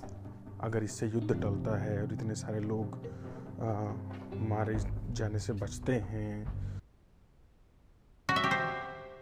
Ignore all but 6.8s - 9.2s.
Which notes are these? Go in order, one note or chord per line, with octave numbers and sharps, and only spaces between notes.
F#4
E5
G4
C5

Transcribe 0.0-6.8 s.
अगर इससे युद्ध टलता है और इतने सारे लोग आ, मारे जाने से बचते हैं